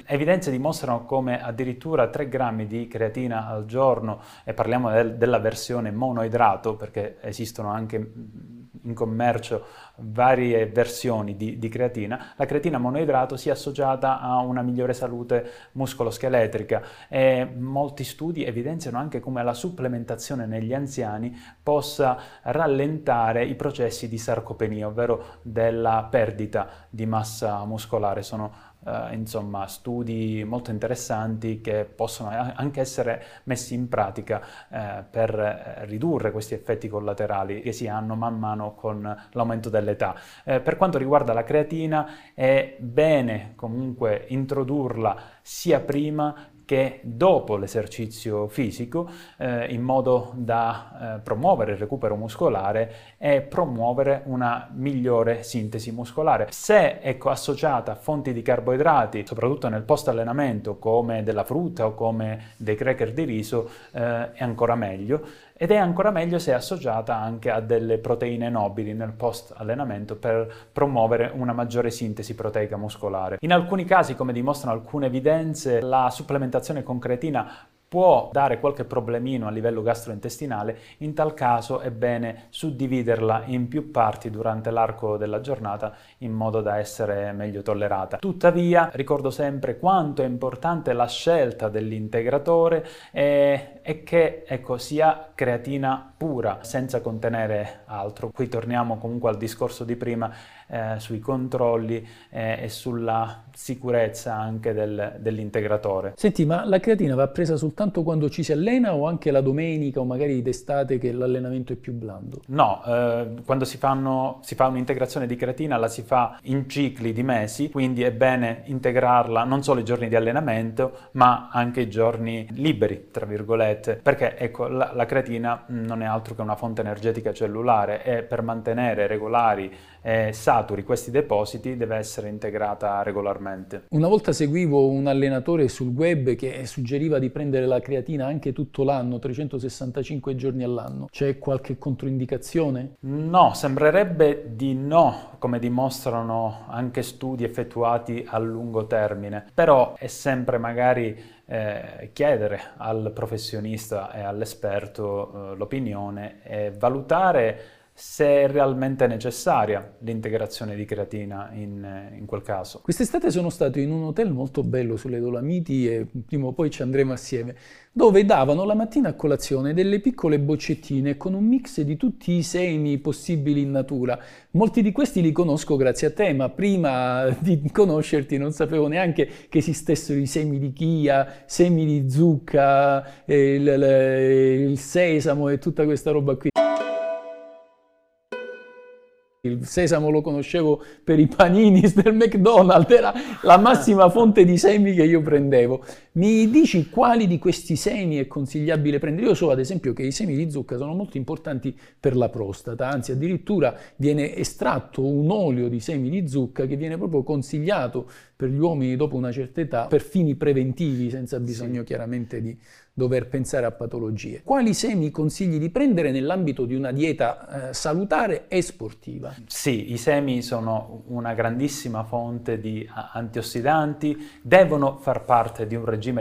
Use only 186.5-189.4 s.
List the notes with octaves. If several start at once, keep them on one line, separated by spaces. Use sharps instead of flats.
D4 E5 F#5 B5
B4
B4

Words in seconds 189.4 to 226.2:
Il sesamo lo conoscevo per i panini del McDonald's, era la massima fonte di semi che io prendevo. Mi dici quali di questi semi è consigliabile prendere? Io so ad esempio che i semi di zucca sono molto importanti per la prostata, anzi addirittura viene estratto un olio di semi di zucca che viene proprio consigliato per gli uomini dopo una certa età per fini preventivi, senza bisogno sì. chiaramente di dover pensare a patologie. Quali semi consigli di prendere nell'ambito di una dieta eh, salutare e sportiva? Sì, i semi sono una grandissima fonte di antiossidanti, devono far parte di un regime